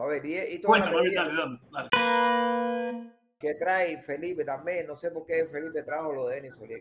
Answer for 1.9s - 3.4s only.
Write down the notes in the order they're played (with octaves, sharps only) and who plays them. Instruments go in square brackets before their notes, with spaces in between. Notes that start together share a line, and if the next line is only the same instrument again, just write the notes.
[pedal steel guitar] A#3 B4